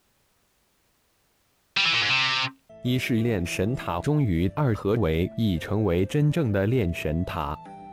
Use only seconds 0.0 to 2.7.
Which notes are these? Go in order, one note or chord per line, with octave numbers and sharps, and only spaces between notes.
G3
E3
A#2
G#2
C3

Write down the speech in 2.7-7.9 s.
一是炼神塔终于二合为一，成为真正的炼神塔；